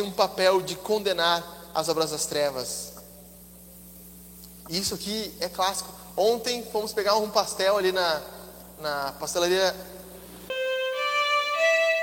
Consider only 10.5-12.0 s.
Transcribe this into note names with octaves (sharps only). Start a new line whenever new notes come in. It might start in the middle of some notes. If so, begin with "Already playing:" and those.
Already playing: C5
D5
E5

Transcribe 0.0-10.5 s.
um papel de condenar as obras das trevas. Isso aqui é clássico. Ontem fomos pegar um pastel ali na, na pastelaria